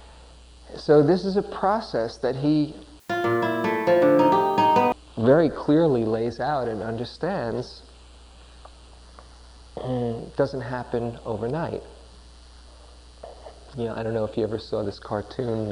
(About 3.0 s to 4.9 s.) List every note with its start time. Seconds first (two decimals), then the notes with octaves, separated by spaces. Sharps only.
3.09 F4
3.24 A#2
3.42 E4
3.64 A3
3.87 F3
4.02 D3
4.19 D#4
4.32 G4
4.58 D#4
4.76 B3